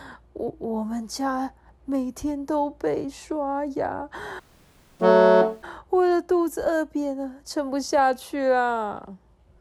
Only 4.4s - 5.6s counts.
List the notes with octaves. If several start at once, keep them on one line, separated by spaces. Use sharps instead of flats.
F#3 A3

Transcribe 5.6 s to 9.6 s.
我的肚子饿扁了，撑不下去啊！